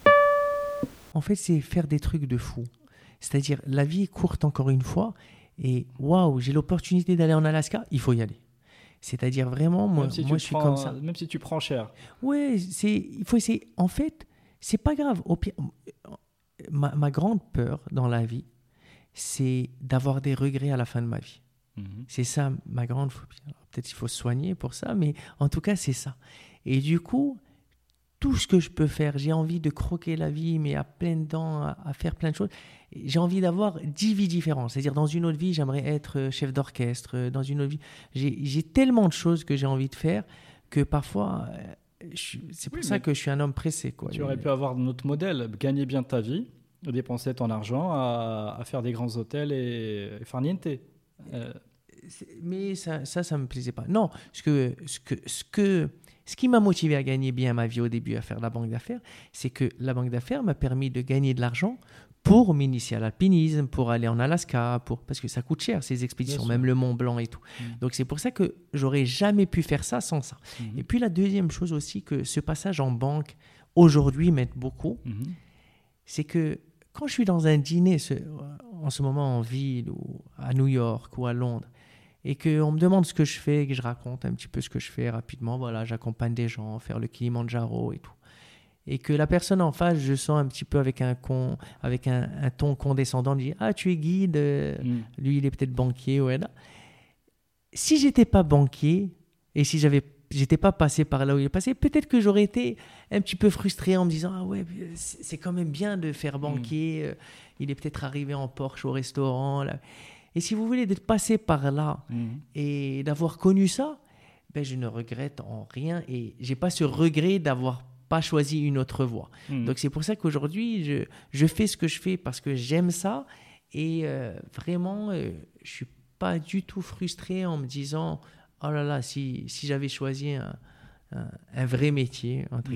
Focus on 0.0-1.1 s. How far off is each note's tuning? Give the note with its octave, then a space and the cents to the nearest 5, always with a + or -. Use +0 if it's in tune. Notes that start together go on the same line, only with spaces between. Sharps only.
D5 -30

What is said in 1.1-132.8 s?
En fait, c'est faire des trucs de fou. C'est-à-dire, la vie est courte encore une fois. Et waouh, j'ai l'opportunité d'aller en Alaska, il faut y aller. C'est-à-dire vraiment, moi, si, je suis comme ça. même si tu prends cher. Ouais, c'est, il faut essayer. En fait, c'est pas grave. Au pire, ma, ma grande peur dans la vie, c'est d'avoir des regrets à la fin de ma vie. Mhm. C'est ça ma grande phobie. Peut-être qu'il faut se soigner pour ça, mais en tout cas, c'est ça. Et du coup, tout ce que je peux faire, j'ai envie de croquer la vie, mais à pleines dents, à, à faire plein de choses. J'ai envie d'avoir dix vies différentes. C'est-à-dire, dans une autre vie, j'aimerais être euh, chef d'orchestre. euh, Dans une autre vie, j'ai tellement de choses que j'ai envie de faire que parfois, euh, c'est pour Oui, ça que je suis un homme pressé. Quoi. Tu aurais pu avoir notre modèle, gagner bien ta vie, dépenser ton argent à, à faire des grands hôtels et, et faire niente. Euh, mais ça, ça, ça me plaisait pas. Non, ce que, ce que, ce que, ce qui m'a motivé à gagner bien ma vie au début à faire la banque d'affaires, c'est que la banque d'affaires m'a permis de gagner de l'argent pour m'initier à l'alpinisme, pour aller en Alaska, pour parce que ça coûte cher ces expéditions, même le Mont Blanc et tout. Mm. Donc c'est pour ça que j'aurais jamais pu faire ça sans ça. Mhm. Et puis la deuxième chose aussi que ce passage en banque aujourd'hui m'aide beaucoup, Mhm. c'est que quand je suis dans un dîner ce- en ce moment en ville ou à New York ou à Londres et qu'on me demande ce que je fais, que je raconte un petit peu ce que je fais rapidement, voilà, j'accompagne des gens faire le Kilimanjaro et tout. Et que la personne en face, je sens un petit peu avec un, con, avec un, un ton condescendant, me dit Ah, tu es guide, euh, Mhm. lui, il est peut-être banquier, ouais. là. Si j'étais pas banquier et si j'avais j'étais pas passé par là où il est passé, peut-être que j'aurais été un petit peu frustré en me disant ah ouais c'est c'est quand même bien de faire banquier. euh, Il est peut-être arrivé en Porsche au restaurant. Là. Et si vous voulez d'être passé par là Mhm. et d'avoir connu ça, ben je ne regrette en rien et j'ai pas ce regret d'avoir pas choisi une autre voie. Mhm. Donc c'est pour ça qu'aujourd'hui, je, je fais ce que je fais parce que j'aime ça et euh, vraiment, euh, je suis pas du tout frustré en me disant oh là là, si, si j'avais choisi un, un, vrai métier, entre Mm.